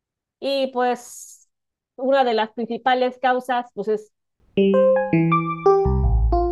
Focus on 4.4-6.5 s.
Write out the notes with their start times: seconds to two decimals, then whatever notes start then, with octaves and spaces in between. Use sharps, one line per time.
4.57 G3
4.74 C5
4.96 G#5
5.13 E3
5.32 D6
5.66 G4
5.85 C2
6.03 A1
6.32 F4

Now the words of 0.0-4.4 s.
Y pues una de las principales causas pues es